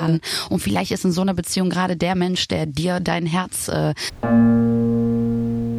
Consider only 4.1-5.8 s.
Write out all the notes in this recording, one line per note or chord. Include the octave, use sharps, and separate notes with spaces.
A#2